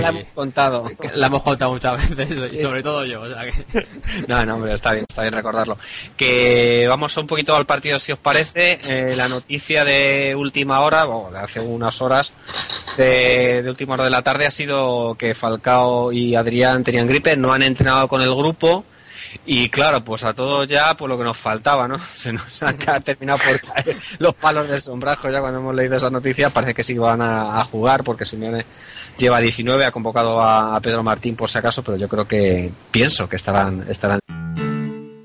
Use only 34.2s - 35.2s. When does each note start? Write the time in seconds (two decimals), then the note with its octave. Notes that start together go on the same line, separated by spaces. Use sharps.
34.29 E2
34.57 D3 A3